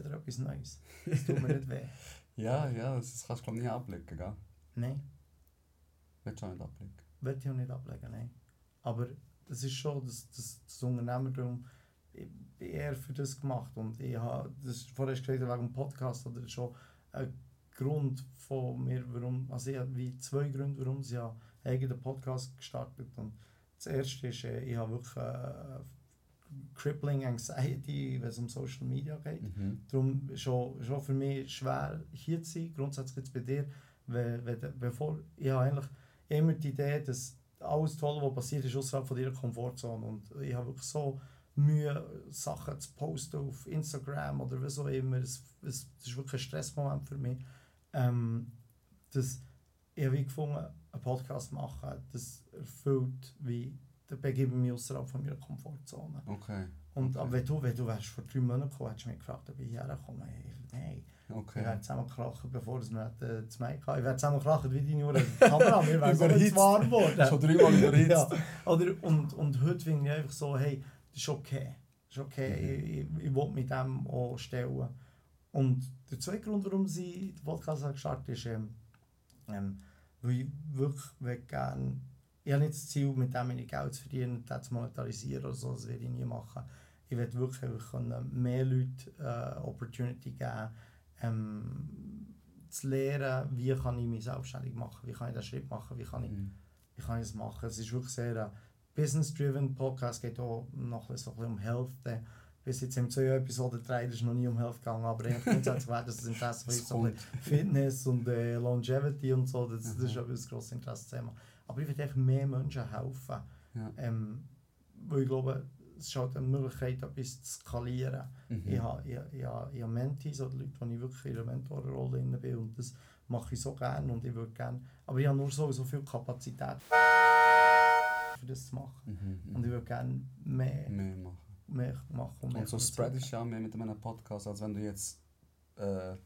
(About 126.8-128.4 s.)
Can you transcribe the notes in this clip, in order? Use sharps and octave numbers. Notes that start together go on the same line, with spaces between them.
A#4 D#5 F#5